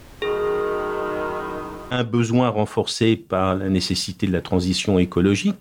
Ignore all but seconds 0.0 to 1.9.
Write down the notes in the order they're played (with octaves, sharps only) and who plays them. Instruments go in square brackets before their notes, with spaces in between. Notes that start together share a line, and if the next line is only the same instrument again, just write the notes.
[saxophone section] F#2 A2 D#3 [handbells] G#4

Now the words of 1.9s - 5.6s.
un besoin renforcé par la nécessité de la transition écologique